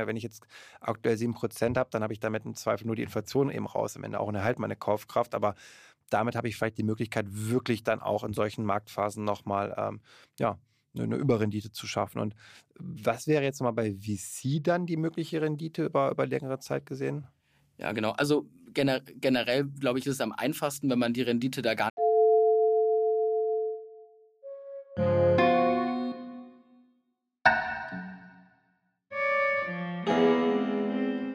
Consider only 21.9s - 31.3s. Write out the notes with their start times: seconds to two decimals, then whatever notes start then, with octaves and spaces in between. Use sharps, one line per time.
21.97 A4 F5
24.43 C#5
24.97 G2 C#3 F3 G#3 C5
25.38 B3 F4 F#4 C#6
27.46 F#5 G5 A5 A#5
29.13 C#5 D5
29.67 F3
30.07 E2 A#3 B3 G#4
30.44 G#3 C4
30.89 C4